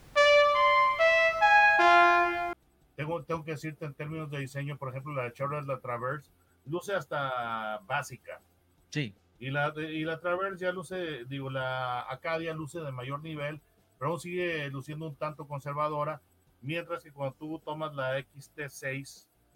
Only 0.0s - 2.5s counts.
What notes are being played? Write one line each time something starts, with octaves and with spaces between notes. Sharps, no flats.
D5
C6
E5
G#5
F4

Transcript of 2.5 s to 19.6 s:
Tengo, tengo que decirte en términos de diseño, por ejemplo, la Chevrolet la Traverse luce hasta básica. Sí. Y la, y la Traverse ya luce, digo, la Acadia luce de mayor nivel, pero aún sigue luciendo un tanto conservadora, mientras que cuando tú tomas la XT6